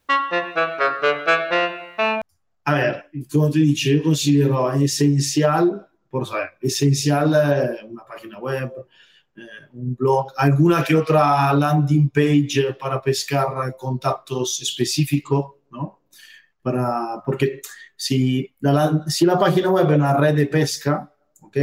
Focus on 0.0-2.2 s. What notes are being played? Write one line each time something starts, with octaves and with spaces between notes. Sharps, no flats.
C#4
F3
E3
C#3
D3
E3
F3
A3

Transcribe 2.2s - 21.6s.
A ver, como te dicho, yo considero esencial, por saber, esencial eh, una página web, eh, un blog, alguna que otra landing page para pescar contactos específicos. Para, porque si la, si la página web es una red de pesca, ¿ok?